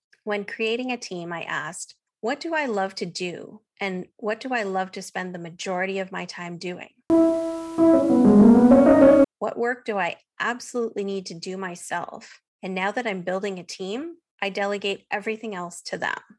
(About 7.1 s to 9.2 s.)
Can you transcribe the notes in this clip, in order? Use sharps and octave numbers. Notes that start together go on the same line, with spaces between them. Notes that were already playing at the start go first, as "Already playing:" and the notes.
Already playing: E4
E4
C#4
B3
G#3
A#3
B3
C#4
D#4
C#4